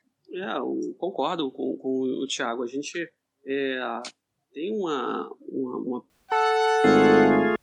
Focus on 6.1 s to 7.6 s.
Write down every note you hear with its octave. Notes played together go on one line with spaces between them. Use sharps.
A4 F#5
G#1 A3 F4 G#4